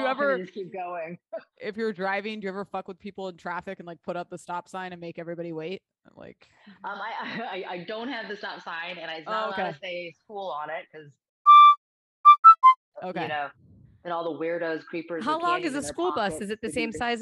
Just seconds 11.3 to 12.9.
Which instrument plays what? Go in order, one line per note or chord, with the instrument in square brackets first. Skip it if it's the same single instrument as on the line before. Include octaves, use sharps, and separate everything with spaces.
[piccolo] D6
D6
E6
C6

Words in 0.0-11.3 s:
you ever- just keep going. If you're driving, do you ever fuck with people in traffic and like put up the stop sign and make everybody wait? Like Um, I, I I don't have the stop sign, and it's Oh, not allowed okay. to say school on it because